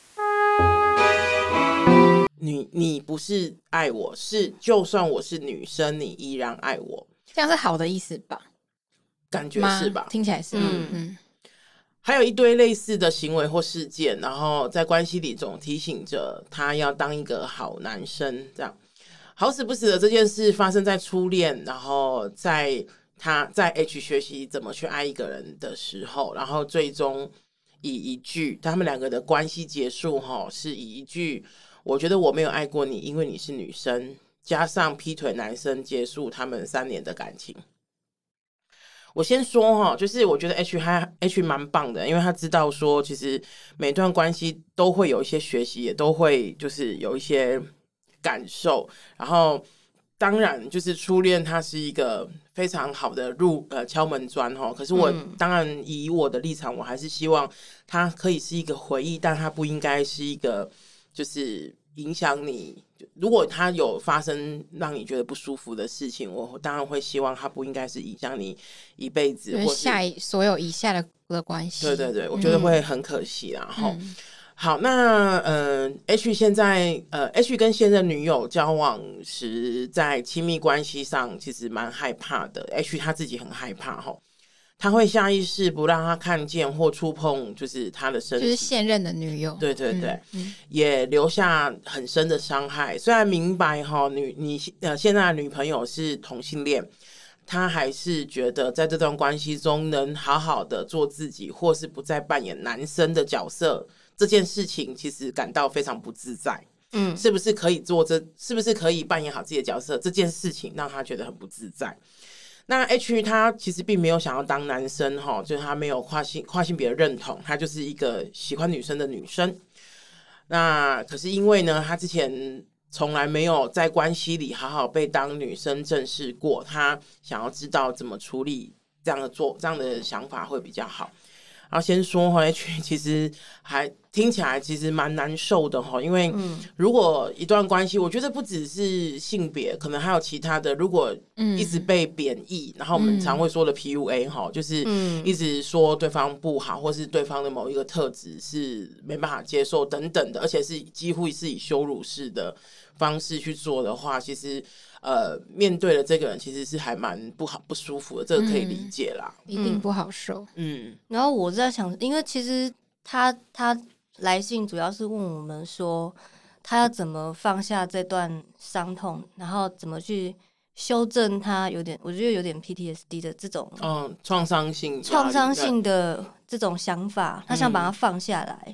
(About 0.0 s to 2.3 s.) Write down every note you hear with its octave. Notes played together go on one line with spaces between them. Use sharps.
G#4
F2
G4 B4 D#5
E3 C#4 E4 B5
F3 B3 G4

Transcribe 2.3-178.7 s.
你你不是爱我，是就算我是女生，你依然爱我，这样是好的意思吧？感觉是吧？听起来是，嗯嗯。还有一堆类似的行为或事件，然后在关系里总提醒着他要当一个好男生。这样好死不死的这件事发生在初恋，然后在 他在 H 学习怎么去爱一个人的时候，然后最终 以一句他们两个的关系结束，哈，是以一句“我觉得我没有爱过你，因为你是女生”，加上劈腿男生结束他们三年的感情。我先说哈，就是我觉得 H 还 H 蛮棒的，因为他知道说，其实 每段关系都会有一些学习，也都会就是有一些感受。然后当然就是初恋，它是一个非常好的入呃敲门砖哈。可是我、嗯、当然以我的立场，我还是希望它可以是一个回忆，但它不应该是一个就是。影响你，如果他有发生让你觉得不舒服的事情，我当然会希望他不应该是影响你一辈子，或下一所有以下的的关系。对对对，我觉得会很可惜啦。哈、嗯，好，那呃，H 现在呃，H 跟现任女友交往时，在亲密关系上其实蛮害怕的。H 他自己很害怕哈。他会下意识不让他看见或触碰，就是他的身体，就是现任的女友。对对对，嗯嗯、也留下很深的伤害。虽然明白哈，女你呃现在的女朋友是同性恋，他还是觉得在这段关系中能好好的做自己，或是不再扮演男生的角色，这件事情其实感到非常不自在。嗯，是不是可以做这？是不是可以扮演好自己的角色？这件事情让他觉得很不自在。那 H 他其实并没有想要当男生哈，就是他没有跨性跨性别的认同，他就是一个喜欢女生的女生。那可是因为呢，他之前从来没有在关系里好好被当女生正视过，他想要知道怎么处理这样的做这样的想法会比较好。然后先说哈，H 其实还听起来其实蛮难受的哈，因为 如果一段关系，我觉得不只是性别，可能还有其他的。如果 一直被贬义，然后我们常会说的 PUA 哈，就是 一直说对方不好，或是对方的某一个特质是没办法接受等等的，而且是几乎是以羞辱式的方式去做的话，其实。呃，面对了这个人，其实是还蛮不好、不舒服的，这个可以理解啦，嗯、一定不好受。嗯，然后我在想，因为其实他他来信主要是问我们说，他要怎么放下这段伤痛，然后怎么去 修正他有点，我觉得有点 PTSD 的这种，嗯，创伤性、创伤性的这种想法，他想把它放下来。